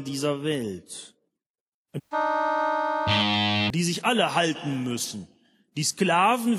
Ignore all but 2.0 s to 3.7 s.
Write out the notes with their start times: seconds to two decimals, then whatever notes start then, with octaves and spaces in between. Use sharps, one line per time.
2.12 D4 D#4
3.08 G#2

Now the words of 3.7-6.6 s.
die sich alle halten müssen, die Sklaven